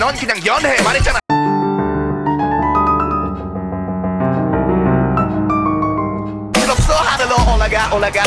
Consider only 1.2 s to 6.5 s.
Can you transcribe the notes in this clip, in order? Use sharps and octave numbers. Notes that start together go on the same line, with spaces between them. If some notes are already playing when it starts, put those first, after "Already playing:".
D3 A5
G3
G3
D2
D3
D2
D3 A#5
G#5
D2
A5
D2 B5
G3 D#6
D#6
D3
E6
G3 D#6
F#2
F#2
F#2
F#2
F#2
F#2
C3
D#3
C2
F#3
C3
F#3
G#2 E6
G#2
G#2 D6
D#3 C#6
G#2 C#6
G3 C6
G#2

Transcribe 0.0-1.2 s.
넌 그냥 연해. 말했잖아.